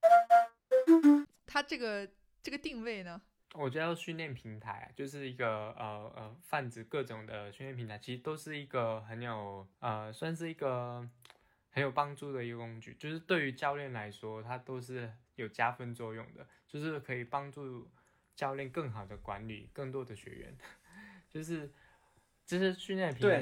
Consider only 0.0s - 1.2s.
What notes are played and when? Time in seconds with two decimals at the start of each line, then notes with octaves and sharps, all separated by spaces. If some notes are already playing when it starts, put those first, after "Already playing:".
0.03 E5
0.10 F5
0.30 F5
0.72 C5
0.87 E4
1.03 D4